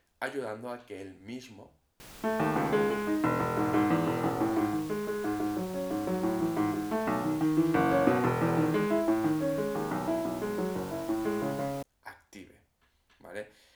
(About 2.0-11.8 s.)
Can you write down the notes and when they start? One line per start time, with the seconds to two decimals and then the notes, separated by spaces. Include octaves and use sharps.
2.24 A3
2.40 D#2
2.56 C#2
2.73 G#3
2.90 G#3
3.07 D#4
3.24 E1
3.40 E1
3.57 G#2
3.74 G#2
3.90 E2
4.07 E1
4.23 A1
4.41 A2
4.57 G#2
4.73 D#3
4.90 G#3
5.07 G#3
5.24 G#2
5.40 G#2
5.57 F#3
5.74 C#4
5.91 G#2
6.07 F#3
6.23 A2
6.41 E3
6.57 G#2
6.73 G#2
6.91 A3
7.07 B1
7.24 D#3
7.41 D#3
7.57 E3
7.74 F#1
7.91 C#4
8.07 B2
8.24 E1
8.41 E2
8.57 D#3
8.74 G#3
8.90 E4
9.08 A2
9.24 D#3
9.41 C#4
9.58 G#3
9.75 D#2
9.91 B1
10.07 E4
10.25 B1
10.42 G#3
10.58 F#3
10.75 F#1
10.91 E4
11.09 A2
11.25 G#3
11.42 C#3
11.59 C#3